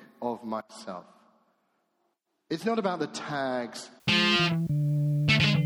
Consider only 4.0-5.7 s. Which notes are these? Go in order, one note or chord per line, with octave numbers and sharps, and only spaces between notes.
F3 G#3
E3
D3
A3
F3
G#3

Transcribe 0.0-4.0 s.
of myself. It's not about the tags